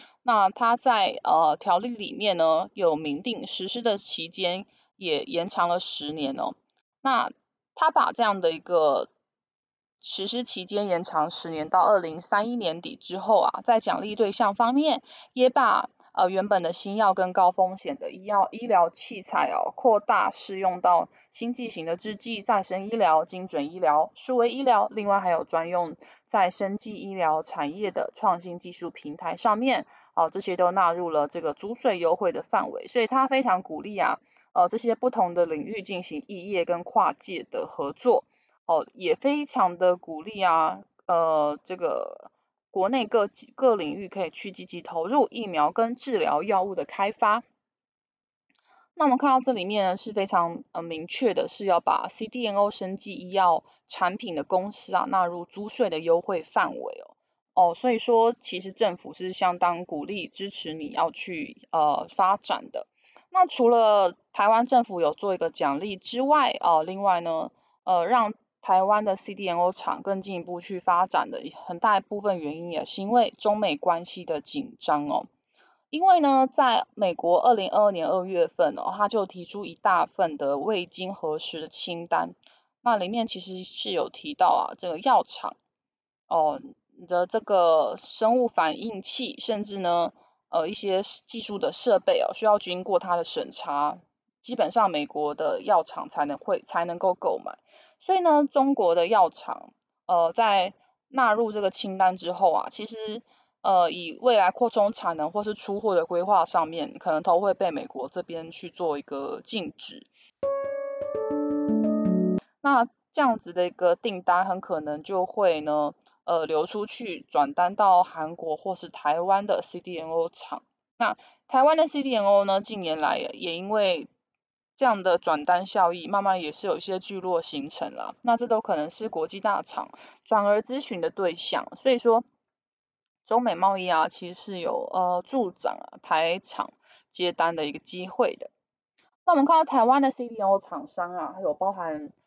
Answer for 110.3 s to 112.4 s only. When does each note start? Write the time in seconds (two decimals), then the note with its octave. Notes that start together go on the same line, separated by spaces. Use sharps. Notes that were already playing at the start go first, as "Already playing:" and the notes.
110.43 C#5
110.64 D5
111.01 D5
111.15 A4
111.31 D4
111.50 D4
111.68 A3
111.84 D#5
112.05 F#3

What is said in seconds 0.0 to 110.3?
那它在呃条例里面呢，有明定实施的期间也延长了十年哦。那它把这样的一个实施期间延长十年到二零三一年底之后啊，在奖励对象方面也把。呃，原本的新药跟高风险的医药医疗器材哦，扩大适用到新剂型的制剂、再生医疗、精准医疗、数位医疗，另外还有专用在生技医疗产业的创新技术平台上面，哦，这些都纳入了这个租税优惠的范围，所以它非常鼓励啊，呃，这些不同的领域进行异业跟跨界的合作，哦，也非常的鼓励啊，呃，这个。国内各各领域可以去积极投入疫苗跟治疗药物的开发。那我们看到这里面呢是非常呃明确的，是要把 CDMO 生技医药产品的公司啊纳入租税的优惠范围哦。哦，所以说其实政府是相当鼓励支持你要去呃发展的。那除了台湾政府有做一个奖励之外，哦、呃，另外呢，呃让。台湾的 CDMO 厂更进一步去发展的很大一部分原因，也是因为中美关系的紧张哦。因为呢，在美国二零二二年二月份哦，他就提出一大份的未经核实的清单，那里面其实是有提到啊，这个药厂哦你的这个生物反应器，甚至呢呃一些技术的设备哦，需要经过它的审查，基本上美国的药厂才能会才能够购买。所以呢，中国的药厂，呃，在纳入这个清单之后啊，其实，呃，以未来扩充产能或是出货的规划上面，可能都会被美国这边去做一个禁止。